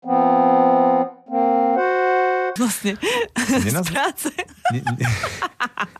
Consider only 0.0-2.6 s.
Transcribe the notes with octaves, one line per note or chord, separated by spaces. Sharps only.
F3 B3 C4
A#3 C4
F#4 C5 F#5